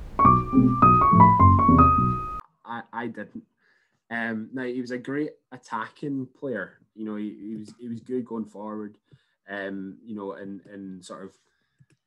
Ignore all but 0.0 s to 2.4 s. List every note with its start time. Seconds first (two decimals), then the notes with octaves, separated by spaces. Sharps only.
0.19 C#6
0.24 B1 D6
0.53 B2 G#3 C4
0.82 B1 D#6
1.01 C#6
1.11 A2 F3 A3
1.20 B5
1.39 F#1 C6
1.59 C#6
1.68 E2 C3
1.79 D#6
1.98 B1